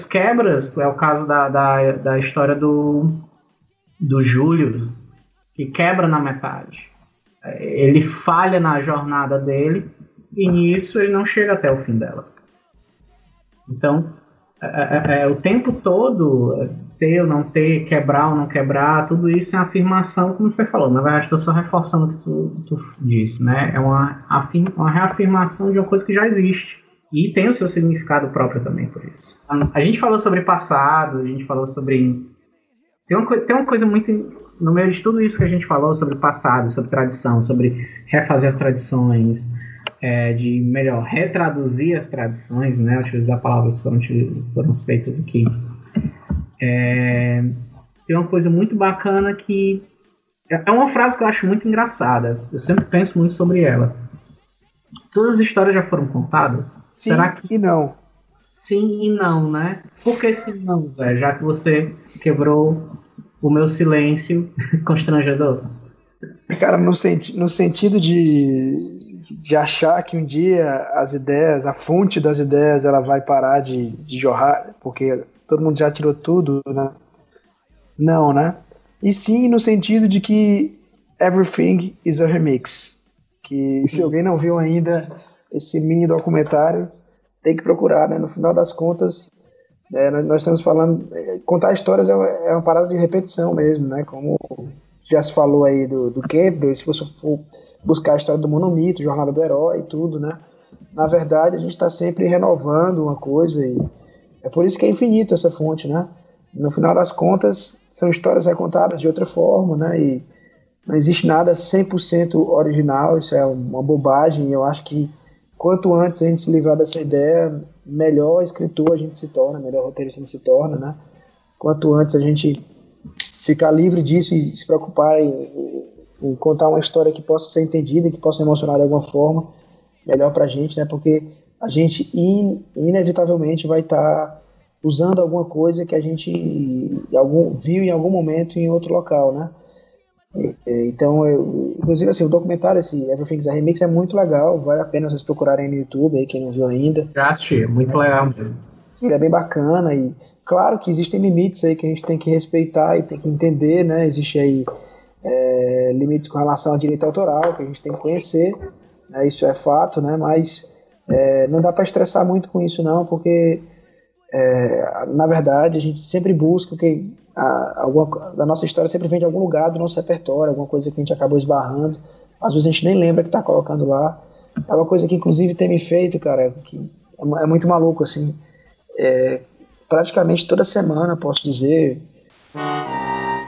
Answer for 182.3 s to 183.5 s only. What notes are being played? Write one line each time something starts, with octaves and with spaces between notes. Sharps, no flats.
D3 D#3 F3 G#3 F#4
C2 C#3 G4 A#5